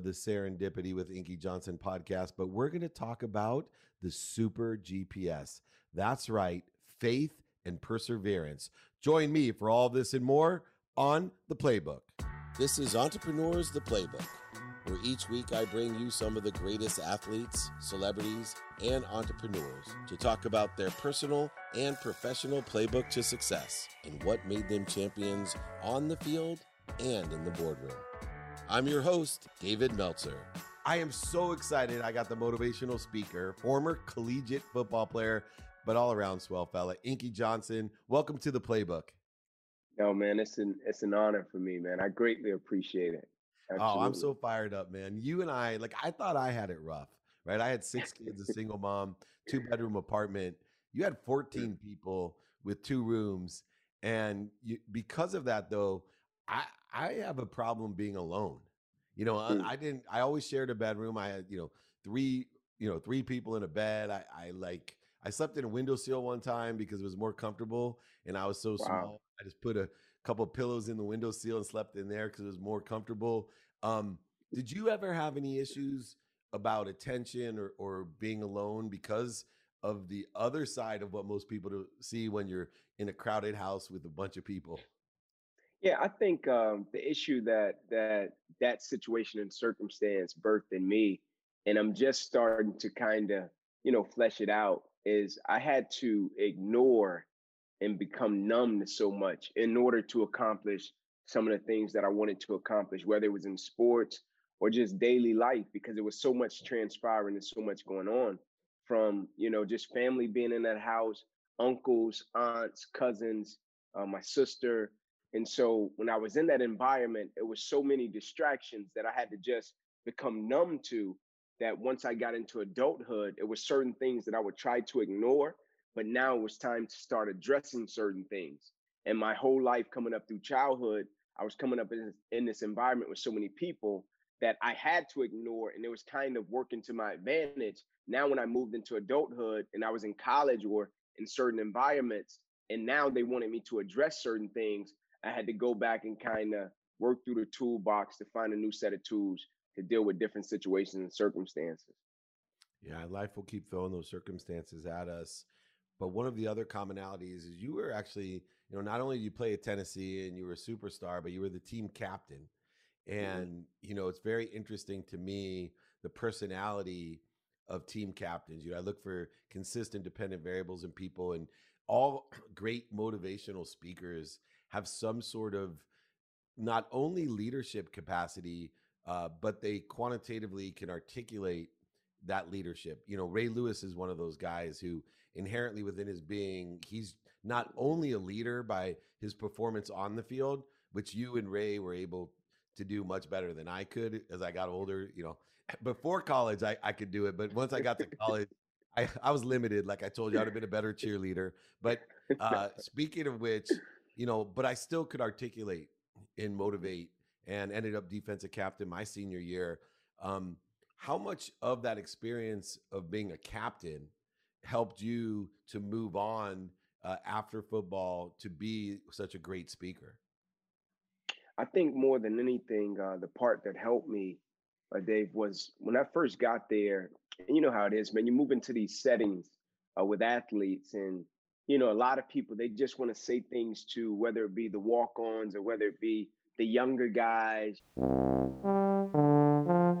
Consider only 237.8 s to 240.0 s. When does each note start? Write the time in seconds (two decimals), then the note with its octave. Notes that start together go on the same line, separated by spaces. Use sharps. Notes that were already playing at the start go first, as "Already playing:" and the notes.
237.98 C2
238.64 G3
239.15 D3
239.66 F3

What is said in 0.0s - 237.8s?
the Serendipity with Inky Johnson podcast, but we're going to talk about the Super GPS. That's right, faith and perseverance. Join me for all this and more on the Playbook. This is Entrepreneurs the Playbook where each week I bring you some of the greatest athletes, celebrities, and entrepreneurs to talk about their personal and professional playbook to success and what made them champions on the field and in the boardroom. I'm your host, David Meltzer. I am so excited. I got the motivational speaker, former collegiate football player, but all around swell fella, Inky Johnson. Welcome to the playbook. No, man, it's an it's an honor for me, man. I greatly appreciate it. Absolutely. Oh, I'm so fired up, man. You and I, like, I thought I had it rough, right? I had six kids, a single mom, two bedroom apartment. You had 14 people with two rooms. And you, because of that, though, I, I have a problem being alone. You know, I, hmm. I didn't, I always shared a bedroom. I had, you know, three, you know, three people in a bed. I, I like, I slept in a windowsill one time because it was more comfortable and I was so wow. small. I just put a couple pillows in the windowsill and slept in there because it was more comfortable. Um, did you ever have any issues about attention or, or being alone because of the other side of what most people see when you're in a crowded house with a bunch of people? Yeah, I think um, the issue that that that situation and circumstance birthed in me, and I'm just starting to kind of you know flesh it out, is I had to ignore and become numb to so much in order to accomplish some of the things that I wanted to accomplish, whether it was in sports or just daily life, because there was so much transpiring and so much going on from, you know, just family being in that house, uncles, aunts, cousins, uh, my sister. And so when I was in that environment, it was so many distractions that I had to just become numb to that once I got into adulthood, it was certain things that I would try to ignore but now it was time to start addressing certain things. And my whole life coming up through childhood, I was coming up in this, in this environment with so many people that I had to ignore, and it was kind of working to my advantage. Now, when I moved into adulthood and I was in college or in certain environments, and now they wanted me to address certain things, I had to go back and kind of work through the toolbox to find a new set of tools to deal with different situations and circumstances. Yeah, life will keep throwing those circumstances at us. But one of the other commonalities is you were actually, you know, not only did you play at Tennessee and you were a superstar, but you were the team captain. Mm-hmm. And, mm-hmm. you know, it's very interesting to me the personality of team captains. You know, I look for consistent, dependent variables in people, and all great motivational speakers have some sort of not only leadership capacity, uh, but they quantitatively can articulate that leadership. You know, Ray Lewis is one of those guys who inherently within his being, he's not only a leader by his performance on the field, which you and Ray were able to do much better than I could as I got older. You know, before college, I, I could do it, but once I got to college, I, I was limited. Like I told you, I'd have been a better cheerleader. But uh, speaking of which, you know, but I still could articulate and motivate and ended up defensive captain my senior year. Um, how much of that experience of being a captain helped you to move on uh, after football to be such a great speaker? I think more than anything, uh, the part that helped me, uh, Dave, was when I first got there. And you know how it is, man. You move into these settings uh, with athletes, and you know a lot of people they just want to say things to whether it be the walk-ons or whether it be the younger guys.